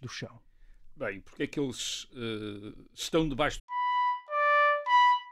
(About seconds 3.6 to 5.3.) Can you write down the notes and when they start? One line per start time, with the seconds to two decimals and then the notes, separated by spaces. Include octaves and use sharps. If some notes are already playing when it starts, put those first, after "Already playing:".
3.71 B5
4.31 D5
4.88 B5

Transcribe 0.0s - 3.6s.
do chão? Bem, porque é que eles uh, estão debaixo